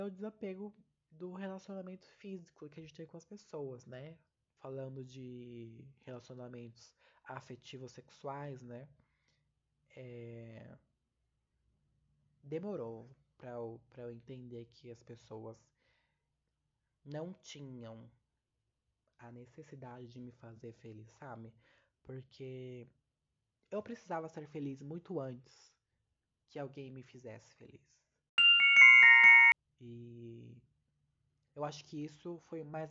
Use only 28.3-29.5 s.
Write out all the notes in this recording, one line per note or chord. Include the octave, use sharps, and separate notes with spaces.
F6 F7
F6 C#7
C#7
C6 C7
A#5 A#6
A#5 C#7